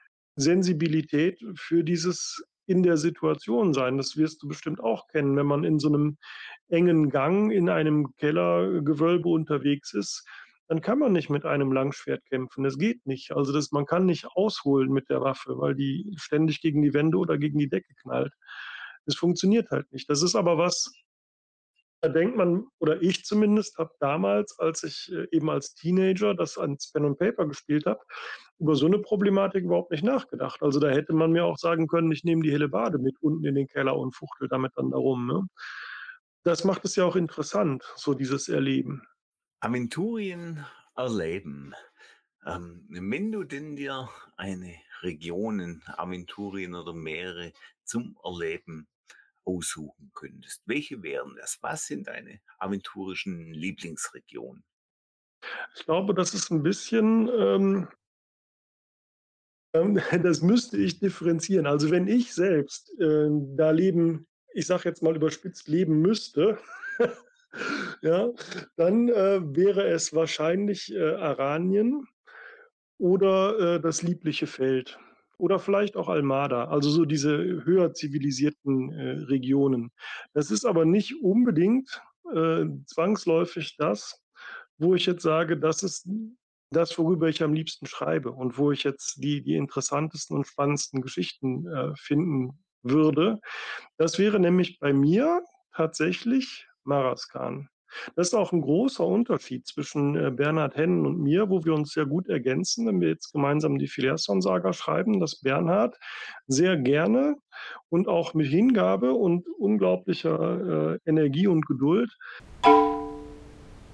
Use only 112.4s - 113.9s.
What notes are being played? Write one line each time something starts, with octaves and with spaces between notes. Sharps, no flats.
D4 A4 F5 G5 B5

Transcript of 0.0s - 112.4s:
Sensibilität für dieses in der Situation sein. Das wirst du bestimmt auch kennen, wenn man in so einem engen Gang in einem Kellergewölbe unterwegs ist, dann kann man nicht mit einem Langschwert kämpfen. Das geht nicht. Also das, man kann nicht ausholen mit der Waffe, weil die ständig gegen die Wände oder gegen die Decke knallt. Das funktioniert halt nicht. Das ist aber was, da denkt man, oder ich zumindest, habe damals, als ich äh, eben als Teenager das ans Pen und Paper gespielt habe, über so eine Problematik überhaupt nicht nachgedacht. Also da hätte man mir auch sagen können, ich nehme die helle Bade mit unten in den Keller und fuchtel damit dann darum. Ne? Das macht es ja auch interessant, so dieses Erleben. Aventurien erleben. Ähm, wenn du denn dir eine Region in Aventurien oder mehrere zum Erleben aussuchen könntest, welche wären das? Was sind deine aventurischen Lieblingsregionen? Ich glaube, das ist ein bisschen, ähm, ähm das müsste ich differenzieren. Also wenn ich selbst äh, da leben, ich sage jetzt mal überspitzt, leben müsste, ja, dann äh, wäre es wahrscheinlich äh, Aranien oder äh, das liebliche Feld oder vielleicht auch Almada, also so diese höher zivilisierten äh, Regionen. Das ist aber nicht unbedingt äh, zwangsläufig das, wo ich jetzt sage, das ist das, worüber ich am liebsten schreibe und wo ich jetzt die, die interessantesten und spannendsten Geschichten äh, finden würde. Das wäre nämlich bei mir tatsächlich Maraskan. Das ist auch ein großer Unterschied zwischen äh, Bernhard Hennen und mir, wo wir uns sehr gut ergänzen, wenn wir jetzt gemeinsam die Phileason-Saga schreiben, dass Bernhard sehr gerne und auch mit Hingabe und unglaublicher äh, Energie und Geduld